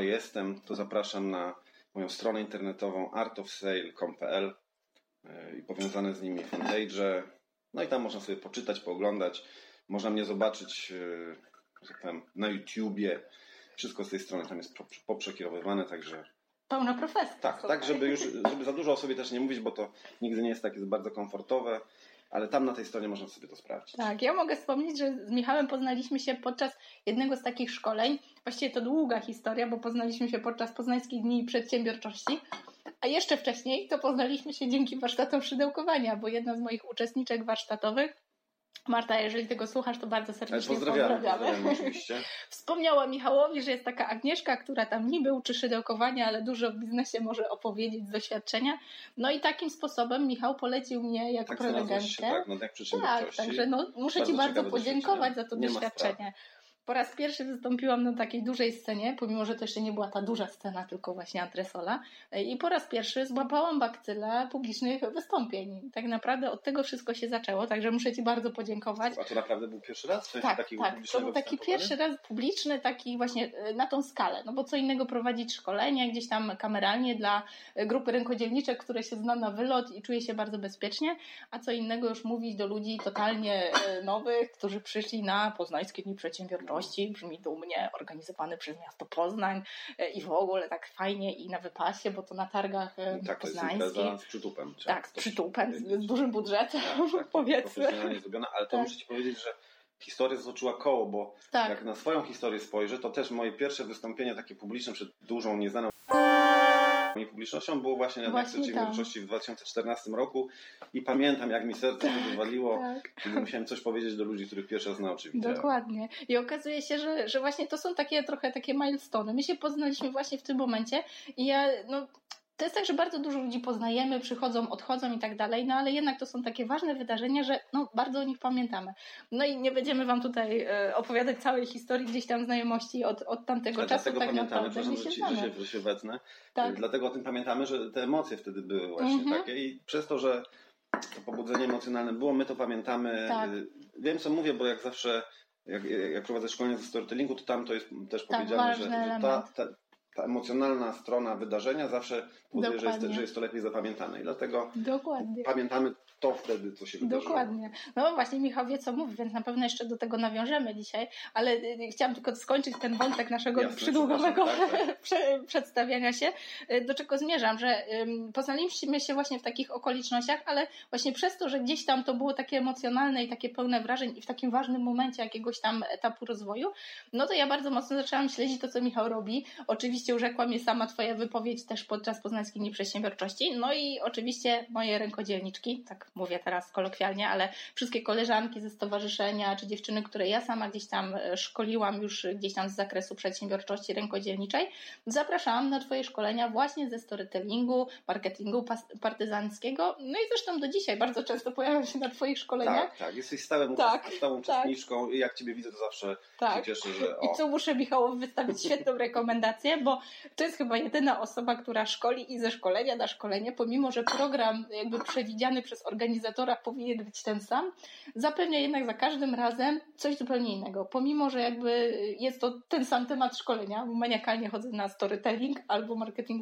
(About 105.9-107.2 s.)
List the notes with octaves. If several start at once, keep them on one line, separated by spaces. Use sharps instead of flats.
C#4 D4 A#4 C5 D5 G5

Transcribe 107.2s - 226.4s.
mi publicznością było właśnie na Dniach Przedsiębiorczości w 2014 roku i pamiętam jak mi serce tak, wywaliło, tak. kiedy musiałem coś powiedzieć do ludzi, których pierwszy raz na oczy widziałem. Dokładnie. I okazuje się, że, że właśnie to są takie trochę takie milestone. My się poznaliśmy właśnie w tym momencie i ja no, to jest tak, że bardzo dużo ludzi poznajemy, przychodzą, odchodzą i tak dalej, no ale jednak to są takie ważne wydarzenia, że no, bardzo o nich pamiętamy. No i nie będziemy Wam tutaj e, opowiadać całej historii gdzieś tam znajomości od, od tamtego ale czasu. Dlatego tak pamiętamy, przepraszam, że, ci, że, się, że się wetnę. Tak. Dlatego o tym pamiętamy, że te emocje wtedy były właśnie mhm. takie i przez to, że to pobudzenie emocjonalne było, my to pamiętamy. Tak. Wiem co mówię, bo jak zawsze jak, jak prowadzę szkolenie ze storytellingu, to tam to jest też tak, powiedziane, że, że ta, ta, ta emocjonalna strona wydarzenia zawsze powoduje, że jest, że jest to lepiej zapamiętane. I dlatego Dokładnie. pamiętamy to wtedy, co się wydarzyło. Dokładnie. No właśnie Michał wie, co mówi, więc na pewno jeszcze do tego nawiążemy dzisiaj, ale y, y, chciałam tylko skończyć ten wątek naszego Jasne, przydługowego tak, tak. przedstawiania się. Y, do czego zmierzam, że poznaliśmy się właśnie w takich okolicznościach, ale właśnie przez to, że gdzieś tam to było takie emocjonalne i takie pełne wrażeń i w takim ważnym momencie jakiegoś tam etapu rozwoju, no to ja bardzo mocno zaczęłam śledzić to, co Michał robi. Oczywiście oczywiście urzekła mnie sama Twoja wypowiedź też podczas Poznańskiej Dni Przedsiębiorczości. No i oczywiście moje rękodzielniczki, tak mówię teraz kolokwialnie, ale wszystkie koleżanki ze stowarzyszenia, czy dziewczyny, które ja sama gdzieś tam e, szkoliłam już gdzieś tam z zakresu przedsiębiorczości rękodzielniczej, zapraszałam na Twoje szkolenia właśnie ze storytellingu, marketingu partyzanckiego. No i zresztą do dzisiaj bardzo często pojawiam się na Twoich szkoleniach. Tak, tak. Jesteś stałym, tak, stałą tak. uczestniczką i jak Ciebie widzę, to zawsze tak. się cieszę, że o. I tu muszę Michałowi wystawić świetną rekomendację, bo to jest chyba jedyna osoba, która szkoli i ze szkolenia na szkolenie, pomimo, że program jakby przewidziany przez organizatora powinien być ten sam, zapewnia jednak za każdym razem coś zupełnie innego. Pomimo, że jakby jest to ten sam temat szkolenia, maniakalnie chodzę na storytelling albo marketing